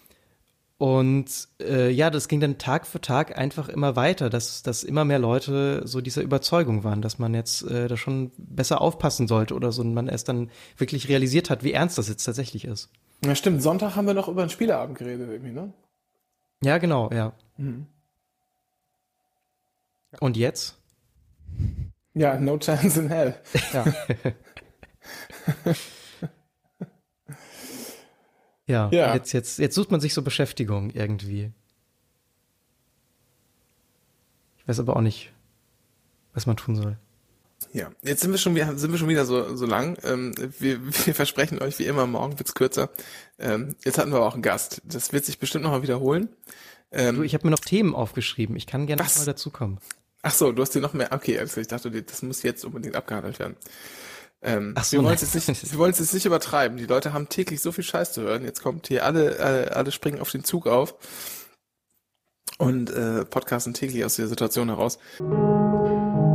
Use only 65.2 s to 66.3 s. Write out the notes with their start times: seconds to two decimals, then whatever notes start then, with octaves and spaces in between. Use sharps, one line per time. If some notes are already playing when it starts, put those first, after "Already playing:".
Already playing: D#3 F#4
65.31 G#3
65.73 G#3
66.14 D#3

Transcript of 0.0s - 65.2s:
Und äh, ja, das ging dann Tag für Tag einfach immer weiter, dass, dass immer mehr Leute so dieser Überzeugung waren, dass man jetzt äh, da schon besser aufpassen sollte oder so und man erst dann wirklich realisiert hat, wie ernst das jetzt tatsächlich ist. Ja, stimmt. Sonntag haben wir noch über einen Spieleabend geredet irgendwie, ne? Ja, genau, ja. Mhm. Und jetzt? Ja, no chance in hell. Ja. Ja, ja. Jetzt, jetzt, jetzt sucht man sich so Beschäftigung irgendwie. Ich weiß aber auch nicht, was man tun soll. Ja, jetzt sind wir schon wieder, sind wir schon wieder so, so lang. Ähm, wir, wir versprechen euch wie immer, morgen wird's kürzer. Ähm, jetzt hatten wir aber auch einen Gast. Das wird sich bestimmt nochmal wiederholen. Ähm, du, ich habe mir noch Themen aufgeschrieben. Ich kann gerne mal dazukommen. Ach so, du hast dir noch mehr. Okay, also ich dachte, das muss jetzt unbedingt abgehandelt werden. Ähm, Ach so, wir wollen es jetzt nicht, wir wollen es jetzt nicht übertreiben. Die Leute haben täglich so viel Scheiß zu hören. Jetzt kommt hier alle, äh, alle springen auf den Zug auf und äh, podcasten täglich aus der Situation heraus.